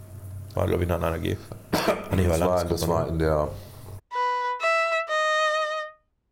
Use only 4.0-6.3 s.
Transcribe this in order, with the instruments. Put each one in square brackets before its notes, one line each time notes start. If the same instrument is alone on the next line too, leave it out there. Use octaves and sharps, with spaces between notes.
[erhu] B4
E5
D#5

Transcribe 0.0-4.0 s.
War, glaube ich, in einer AG. Nee, Das war, das war in der